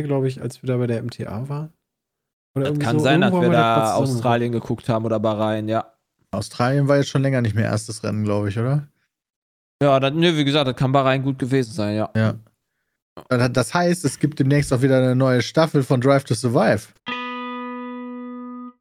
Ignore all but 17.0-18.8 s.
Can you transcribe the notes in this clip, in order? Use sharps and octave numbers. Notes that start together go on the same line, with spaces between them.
B3 B4